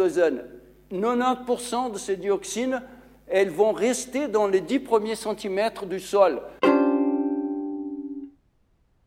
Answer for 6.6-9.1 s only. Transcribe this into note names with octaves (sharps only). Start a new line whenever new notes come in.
C#4 D4 F4 G4 C5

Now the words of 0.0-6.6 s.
le zen, 90% de ces dioxines, elles vont rester dans les 10 premiers centimètres du sol